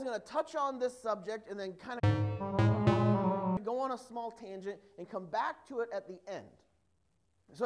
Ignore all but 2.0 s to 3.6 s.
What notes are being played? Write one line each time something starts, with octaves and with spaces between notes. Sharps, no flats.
G#2 D3
G3
G3
A2 G#3
A3
G#3
A#2
G3
G#3
G3
F#3
G3
F#3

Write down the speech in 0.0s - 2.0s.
going to touch on this subject and then kind